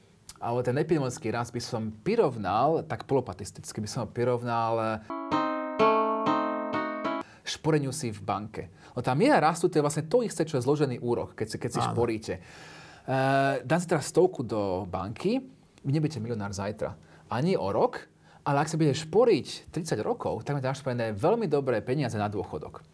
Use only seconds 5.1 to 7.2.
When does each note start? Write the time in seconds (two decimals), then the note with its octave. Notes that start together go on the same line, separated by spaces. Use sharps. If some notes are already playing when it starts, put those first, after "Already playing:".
Already playing: C#4 E4
5.31 C4 D#4
5.79 A3 C#4
6.26 C4 D#4
6.73 D#4 F#4
7.04 C#4 E4